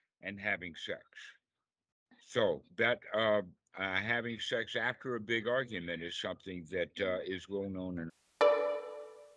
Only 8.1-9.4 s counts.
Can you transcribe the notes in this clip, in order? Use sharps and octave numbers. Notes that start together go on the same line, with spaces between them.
A4 B4 D5